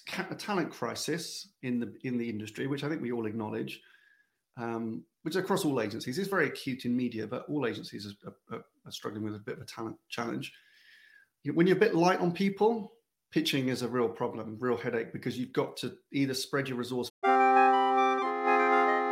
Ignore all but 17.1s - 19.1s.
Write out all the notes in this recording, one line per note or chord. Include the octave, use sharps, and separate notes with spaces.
C4 G4 F5
G5
G#5
B5
D6
D6
C4 F4 G#4 C6
G#5
G5
F5
D#5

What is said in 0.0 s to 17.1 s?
a talent crisis in the in the industry, which I think we all acknowledge, um, which across all agencies is very acute in media, but all agencies are, are, are struggling with a bit of a talent challenge. When you're a bit light on people, pitching is a real problem, real headache because you've got to either spread your resource